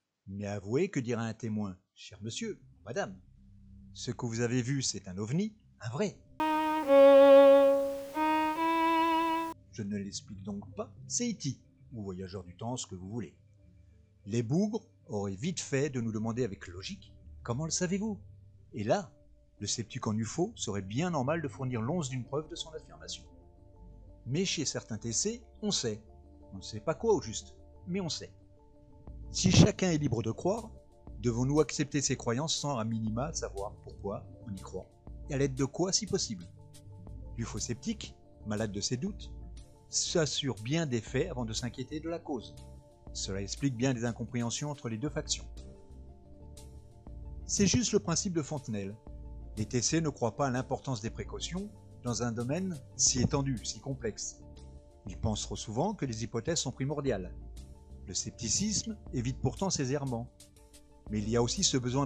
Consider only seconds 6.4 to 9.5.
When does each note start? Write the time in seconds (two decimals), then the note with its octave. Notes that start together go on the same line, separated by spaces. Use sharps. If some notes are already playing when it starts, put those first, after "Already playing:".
Already playing: D#4
6.85 C#4
8.15 D#4
8.59 E4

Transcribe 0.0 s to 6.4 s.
Mais avouez que dira un témoin, cher monsieur, madame, ce que vous avez vu, c'est un ovni, un vrai.